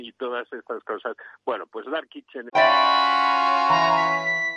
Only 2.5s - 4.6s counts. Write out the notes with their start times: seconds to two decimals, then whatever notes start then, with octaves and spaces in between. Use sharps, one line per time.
2.55 C#4 F4 F#4 D5 E5 G5 B5
3.69 E3 A#5
3.97 B6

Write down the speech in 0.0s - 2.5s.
y todas estas cosas. Bueno, pues dark kitchen